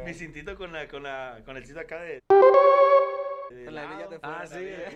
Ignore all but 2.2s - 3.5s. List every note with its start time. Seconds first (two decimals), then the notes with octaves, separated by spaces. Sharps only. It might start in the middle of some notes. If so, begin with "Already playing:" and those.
2.30 G4
2.42 C5
2.54 C#5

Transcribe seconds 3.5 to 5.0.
de Con la hebilla de fuera Ah, sí.